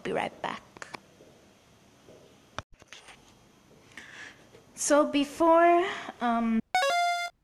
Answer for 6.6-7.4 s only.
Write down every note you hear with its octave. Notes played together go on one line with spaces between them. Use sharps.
F#5
C#5
F5